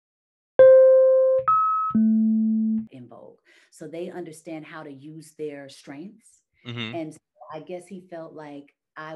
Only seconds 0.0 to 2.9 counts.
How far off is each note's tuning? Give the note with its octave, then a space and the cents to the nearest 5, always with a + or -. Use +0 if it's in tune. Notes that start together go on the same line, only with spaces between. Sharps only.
C5 +0
E6 -45
A3 +0